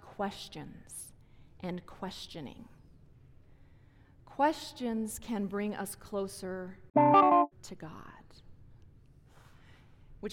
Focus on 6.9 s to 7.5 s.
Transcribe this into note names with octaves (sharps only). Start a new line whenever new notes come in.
C3 D4
G4
F#4
F4